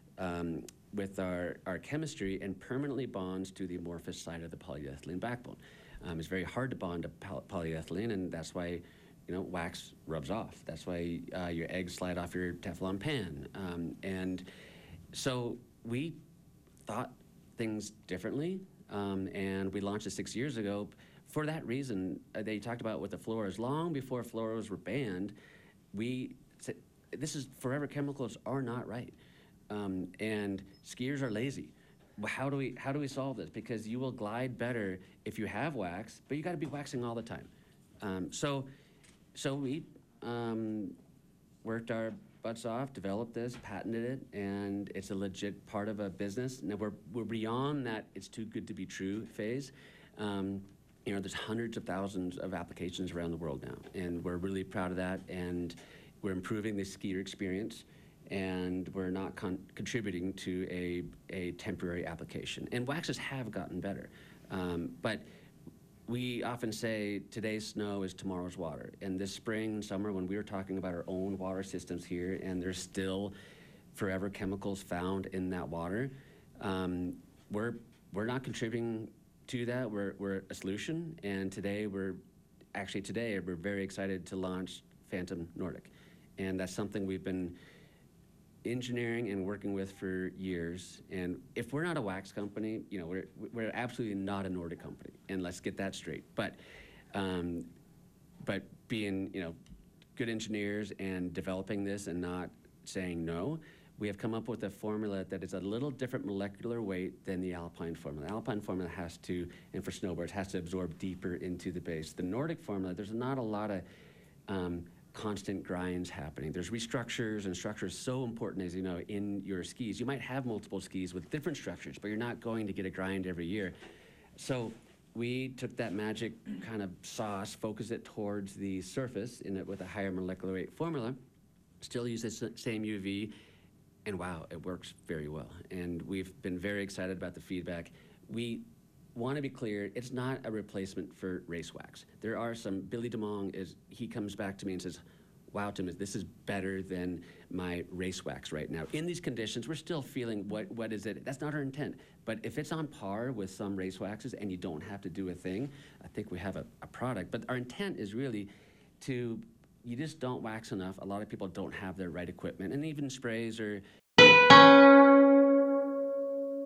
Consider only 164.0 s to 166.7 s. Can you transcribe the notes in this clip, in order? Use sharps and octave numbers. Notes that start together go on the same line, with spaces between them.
B4
C#4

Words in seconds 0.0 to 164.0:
um, with our, our chemistry and permanently bonds to the amorphous side of the polyethylene backbone. Um, it's very hard to bond to poly- polyethylene, and that's why you know, wax rubs off. That's why uh, your eggs slide off your Teflon pan. Um, and so we thought things differently, um, and we launched it six years ago. For that reason, uh, they talked about with the fluoros. Long before fluoros were banned, we said, this is forever chemicals are not right. Um, and skiers are lazy. How do we how do we solve this? Because you will glide better if you have wax, but you got to be waxing all the time. Um, so, so we um, worked our butts off, developed this, patented it, and it's a legit part of a business. Now we're we're beyond that. It's too good to be true phase. Um, you know, there's hundreds of thousands of applications around the world now, and we're really proud of that. And we're improving the skier experience, and we're not con- contributing to a a temporary application. And waxes have gotten better, um, but we often say today's snow is tomorrow's water. And this spring and summer, when we were talking about our own water systems here, and there's still forever chemicals found in that water, um, we're we're not contributing to that. We're we're a solution. And today we're actually today we're very excited to launch Phantom Nordic, and that's something we've been engineering and working with for years. And if we're not a wax company, you know, we're, we're absolutely not a Nordic company. And let's get that straight. But, um, but being, you know, good engineers and developing this and not saying no, we have come up with a formula that is a little different molecular weight than the Alpine formula. The alpine formula has to, and for snowboards, has to absorb deeper into the base. The Nordic formula, there's not a lot of um, constant grinds happening. There's restructures, and structure is so important, as you know, in your skis. You might have multiple skis with different structures, but you're not going to get a grind every year. So we took that magic kind of sauce, focused it towards the surface in it with a higher molecular weight formula, still use the same UV, and wow, it works very well. And we've been very excited about the feedback. We want to be clear, it's not a replacement for race wax. There are some, Billy Demong is, he comes back to me and says, wow, Tim, this is better than my race wax right now. In these conditions, we're still feeling what, what is it? That's not our intent. But if it's on par with some race waxes and you don't have to do a thing, I think we have a, a product. But our intent is really to you just don't wax enough. A lot of people don't have their right equipment, and even sprays are.